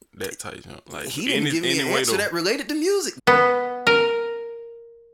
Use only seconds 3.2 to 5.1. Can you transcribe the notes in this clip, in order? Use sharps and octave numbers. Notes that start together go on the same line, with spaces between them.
B3
A#4